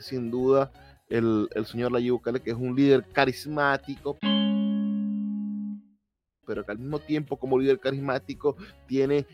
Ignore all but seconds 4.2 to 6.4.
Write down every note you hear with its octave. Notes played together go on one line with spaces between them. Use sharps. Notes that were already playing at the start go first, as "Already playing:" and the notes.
G#3 C#4 C#5 C6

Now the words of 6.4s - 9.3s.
pero que al mismo tiempo como líder carismático tiene